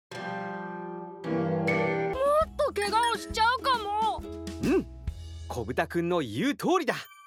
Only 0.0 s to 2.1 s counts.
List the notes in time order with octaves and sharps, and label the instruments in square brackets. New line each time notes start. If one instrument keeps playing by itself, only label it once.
[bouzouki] F3 G3
[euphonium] G2 [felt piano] E3 A#3 [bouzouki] C#4
[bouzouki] D4 G4 [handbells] A#4 C#7